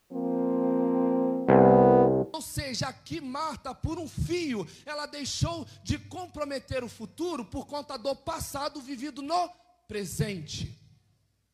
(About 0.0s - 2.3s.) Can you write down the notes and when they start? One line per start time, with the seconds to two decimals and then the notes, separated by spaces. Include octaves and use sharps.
0.12 F3 A#3 C4
1.49 C2 B3